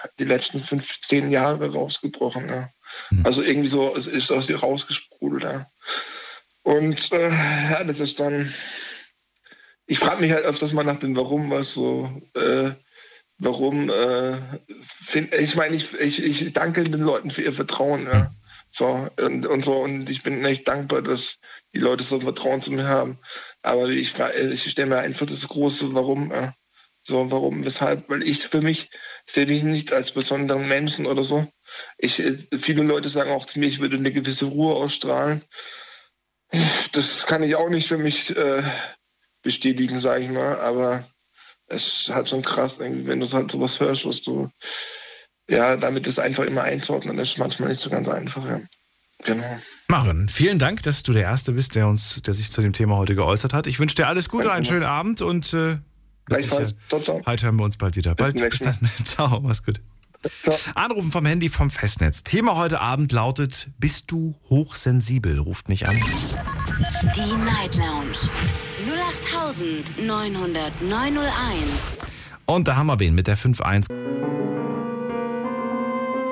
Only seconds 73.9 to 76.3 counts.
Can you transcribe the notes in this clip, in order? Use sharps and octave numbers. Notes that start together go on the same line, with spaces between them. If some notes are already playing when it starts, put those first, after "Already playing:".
Already playing: B2 B4
C#3
D3
G#3
A#3
A#3 B4
A#3
B3 C5
A#3
B3
C4